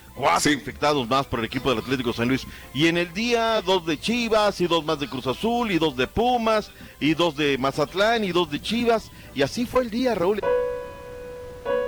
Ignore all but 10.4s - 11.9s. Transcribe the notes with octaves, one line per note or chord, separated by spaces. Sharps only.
B4 C#5
B4 C#5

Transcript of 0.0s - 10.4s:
Cuatro infectados más por el equipo del Atlético San Luis. Y en el día, dos de Chivas, y dos más de Cruz Azul, y dos de Pumas, y dos de Mazatlán, y dos de Chivas. Y así fue el día, Raúl,